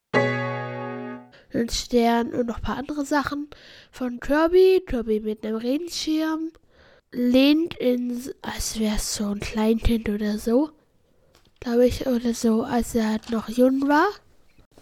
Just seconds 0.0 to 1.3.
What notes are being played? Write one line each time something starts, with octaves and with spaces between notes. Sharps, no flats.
B2 G#4 C#5 B6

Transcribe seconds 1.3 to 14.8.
einen Stern und noch ein paar andere Sachen. Von Kirby, Kirby mit einem Regenschirm, lehnt in, als wäre es so ein Kleinkind oder so, glaube ich, oder so, als er halt noch jung war.